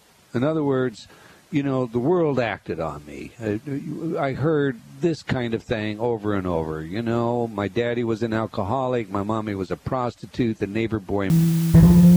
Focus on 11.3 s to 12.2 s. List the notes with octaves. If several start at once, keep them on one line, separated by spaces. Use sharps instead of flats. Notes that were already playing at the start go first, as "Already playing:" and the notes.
Already playing: E3
E3
F3